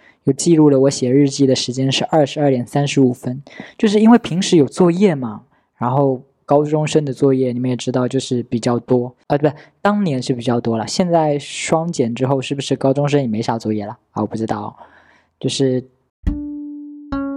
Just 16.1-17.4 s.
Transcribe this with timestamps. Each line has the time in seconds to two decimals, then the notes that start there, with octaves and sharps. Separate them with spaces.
16.27 D4
17.12 C#4